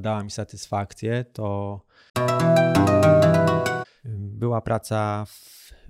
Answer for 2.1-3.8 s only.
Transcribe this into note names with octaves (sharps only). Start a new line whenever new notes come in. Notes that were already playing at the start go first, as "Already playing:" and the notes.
B2
E5
E3
G5
G2
D#5
D#3
E3
B4
F#4
F#5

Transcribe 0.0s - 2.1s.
dała mi satysfakcję, to